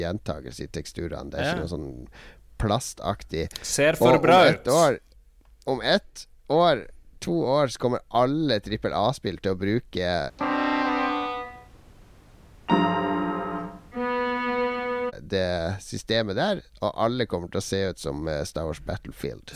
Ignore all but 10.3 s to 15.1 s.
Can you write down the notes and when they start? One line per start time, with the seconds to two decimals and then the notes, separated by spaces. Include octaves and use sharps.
10.41 B2 C4 D4
10.85 B3
12.69 B1 G2 F3 A#5 F7
13.97 B3